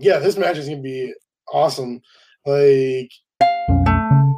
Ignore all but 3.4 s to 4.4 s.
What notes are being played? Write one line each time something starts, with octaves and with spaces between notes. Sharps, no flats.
F5
B1 F2 C#4
A3
C#3